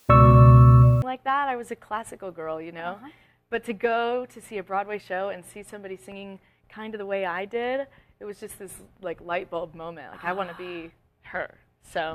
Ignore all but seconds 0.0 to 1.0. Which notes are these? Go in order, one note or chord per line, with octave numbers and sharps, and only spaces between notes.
C#2 B2 D5 C#6 E6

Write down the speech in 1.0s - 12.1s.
like that. I was a classical girl, you know? Uh-huh. But to go to see a Broadway show and see somebody singing kind of the way I did, it was just this like light bulb moment. Like, I want to be her. So.